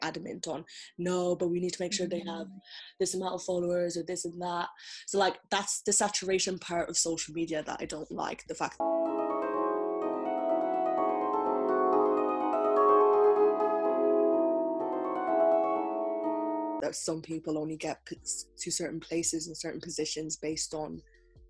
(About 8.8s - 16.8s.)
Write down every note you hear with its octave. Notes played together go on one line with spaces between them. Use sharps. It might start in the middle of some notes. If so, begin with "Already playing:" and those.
Already playing: A3 C#4 E4 E5
G#3 D#4 E5
D#5
C#5
C5
F#3 C#4 E4 C#5
A3 C4 D#4 D#5
E5
F#5
E5
F#3 C#4 E4 E5
F#5
E5
D#5
G#3 C4 D#4 C#5
C5
C5
A4
F#3 A3 C4
F#4
G#3 D#4 G#4
C5
D#5
D#5
G#3 D#4 F#5
E5
D#5
C#5
G#3 D#4 C5
A4
G#4
G#4
G#3 C#4 E4 G#4
G#4
F#3 C4 E4
A3 D#4
F#3 C4 D#4 A4
C5
C#5
F#5
G#3 C#4 E4 E5
E5
E5
C#5
A3 D#4
A3 D#4